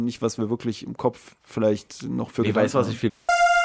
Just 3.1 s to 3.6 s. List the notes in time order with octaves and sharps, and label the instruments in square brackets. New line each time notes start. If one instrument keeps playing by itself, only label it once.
[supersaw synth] F5